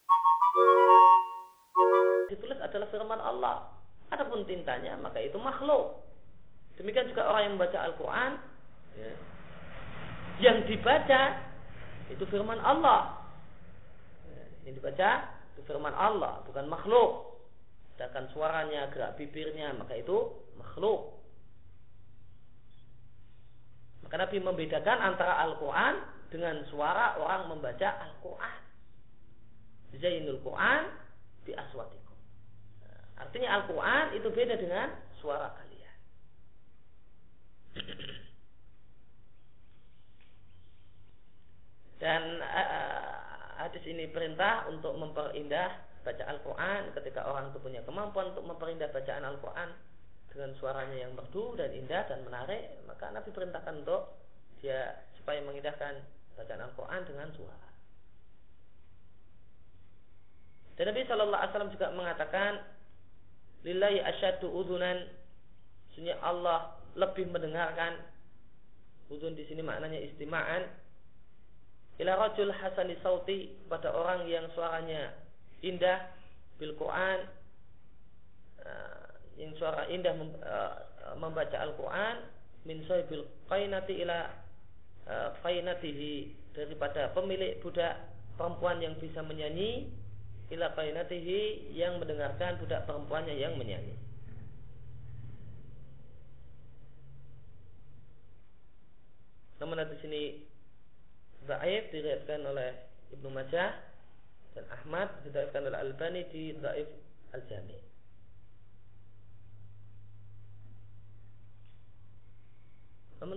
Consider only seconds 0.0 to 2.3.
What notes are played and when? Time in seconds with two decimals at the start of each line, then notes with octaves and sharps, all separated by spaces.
0.09 A#5 C#6
0.24 A#5 C#6
0.39 B5 D6
0.55 F#4 A#4 C#5 D6
0.65 C#6
0.77 B5
0.87 A#5 C#6
1.76 F#4 A#4 C#5 A#5 C#6
1.92 B5 D6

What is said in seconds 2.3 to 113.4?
ditulis adalah firman Allah. Adapun tintanya maka itu makhluk. Demikian juga orang yang membaca Al-Quran, ya, yang dibaca itu firman Allah. Ya, yang dibaca itu firman Allah, bukan makhluk. Sedangkan suaranya, gerak bibirnya, maka itu makhluk. Maka Nabi membedakan antara Al-Quran dengan suara orang membaca Al-Quran. Zainul Quran di aswatikum. Artinya Al-Quran itu beda dengan suara kalian. Dan uh, hadis ini perintah untuk memperindah baca Al-Quran ketika orang itu punya kemampuan untuk memperindah bacaan Al-Quran dengan suaranya yang merdu dan indah dan menarik, maka Nabi perintahkan untuk dia supaya mengindahkan bacaan Al-Quran dengan suara. Dan Nabi Shallallahu Alaihi Wasallam juga mengatakan, lillahi asyadu udunan, Sunya Allah lebih mendengarkan. Udun di sini maknanya istima'an. Ila rajul hasani sauti pada orang yang suaranya indah bil Quran uh, yang suara indah mem, uh, membaca Al-Quran min bil qainati ila uh, daripada pemilik budak perempuan yang bisa menyanyi ila qainatihi yang mendengarkan budak perempuannya yang menyanyi. Namun di sini Zaif diriwayatkan oleh Ibnu Majah dan Ahmad diriwayatkan oleh Al-Bani di Zaif Al-Jami. Namun